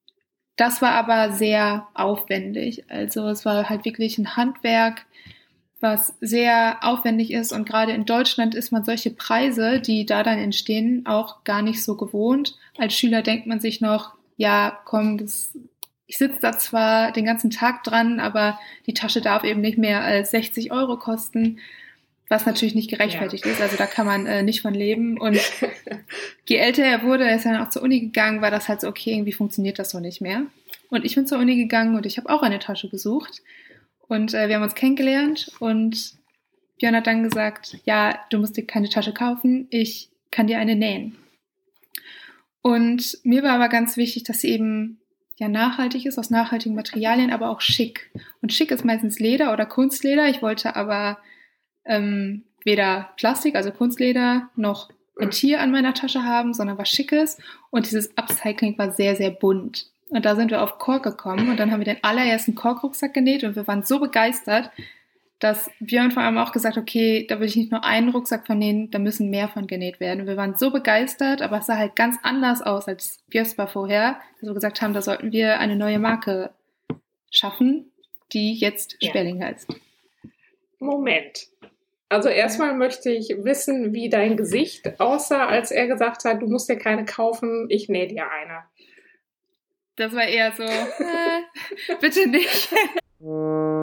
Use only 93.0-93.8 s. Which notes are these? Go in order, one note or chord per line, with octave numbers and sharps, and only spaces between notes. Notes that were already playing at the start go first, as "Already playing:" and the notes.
D#3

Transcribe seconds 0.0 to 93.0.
das war aber sehr aufwendig. Also es war halt wirklich ein Handwerk, was sehr aufwendig ist. Und gerade in Deutschland ist man solche Preise, die da dann entstehen, auch gar nicht so gewohnt. Als Schüler denkt man sich noch, ja, komm, das, ich sitze da zwar den ganzen Tag dran, aber die Tasche darf eben nicht mehr als 60 Euro kosten. Was natürlich nicht gerechtfertigt ja. ist. Also da kann man äh, nicht von leben. Und je älter er wurde, er ist dann auch zur Uni gegangen, war das halt so, okay, irgendwie funktioniert das so nicht mehr. Und ich bin zur Uni gegangen und ich habe auch eine Tasche gesucht. Und äh, wir haben uns kennengelernt und Björn hat dann gesagt, ja, du musst dir keine Tasche kaufen, ich kann dir eine nähen. Und mir war aber ganz wichtig, dass sie eben ja nachhaltig ist, aus nachhaltigen Materialien, aber auch schick. Und schick ist meistens Leder oder Kunstleder. Ich wollte aber ähm, weder Plastik, also Kunstleder, noch ein Tier an meiner Tasche haben, sondern was Schickes. Und dieses Upcycling war sehr, sehr bunt. Und da sind wir auf Kork gekommen und dann haben wir den allerersten Kork-Rucksack genäht und wir waren so begeistert, dass Björn vor allem auch gesagt, okay, da will ich nicht nur einen Rucksack von nähen, da müssen mehr von genäht werden. Und wir waren so begeistert, aber es sah halt ganz anders aus als Bjösper vorher, dass wir gesagt haben, da sollten wir eine neue Marke schaffen, die jetzt Sperling ja. heißt. Moment. Also erstmal möchte ich wissen, wie dein Gesicht aussah, als er gesagt hat, du musst dir keine kaufen, ich nähe dir eine. Das war eher so, äh, bitte nicht.